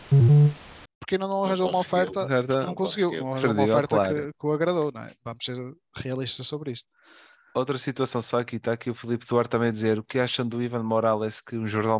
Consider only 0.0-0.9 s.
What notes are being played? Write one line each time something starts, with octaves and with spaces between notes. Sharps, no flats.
C#3
A#2
D3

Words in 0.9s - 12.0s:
porque ainda não arranjou uma oferta. Não, não conseguiu, não arranjou uma oferta claro. que, que, o agradou, não é? Vamos ser realistas sobre isto. Outra situação só aqui, está aqui o Felipe Duarte também a dizer o que acham do Ivan Morales que um jornal